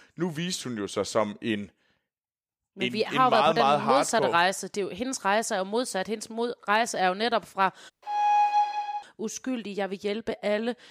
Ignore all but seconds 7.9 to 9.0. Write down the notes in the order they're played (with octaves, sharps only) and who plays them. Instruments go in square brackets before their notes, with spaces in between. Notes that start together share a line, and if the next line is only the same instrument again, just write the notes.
[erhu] G#5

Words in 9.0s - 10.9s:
uskyldig, jeg vil hjælpe alle,